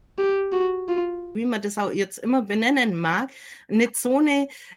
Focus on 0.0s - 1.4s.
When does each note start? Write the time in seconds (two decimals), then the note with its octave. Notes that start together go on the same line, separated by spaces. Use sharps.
0.18 G4
0.52 F#4
0.88 F4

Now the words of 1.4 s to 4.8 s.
wie man das auch jetzt immer benennen mag, eine Zone